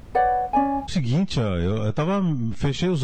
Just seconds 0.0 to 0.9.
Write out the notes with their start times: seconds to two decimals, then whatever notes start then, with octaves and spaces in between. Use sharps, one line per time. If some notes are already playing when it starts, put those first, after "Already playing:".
0.15 B4 C#5 D5 F#5
0.53 C#4 D5 G#5